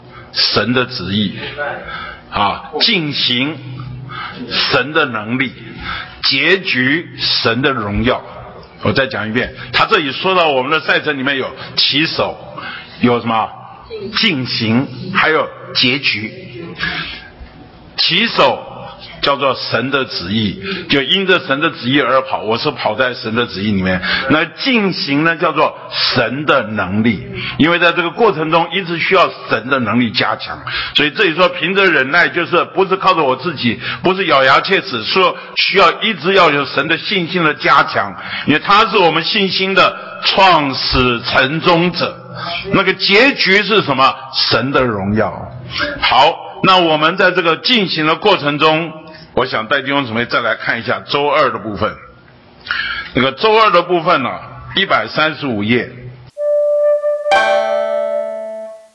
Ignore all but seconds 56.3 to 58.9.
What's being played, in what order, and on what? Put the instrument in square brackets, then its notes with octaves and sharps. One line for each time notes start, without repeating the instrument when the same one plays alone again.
[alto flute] D5
[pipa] A3 G5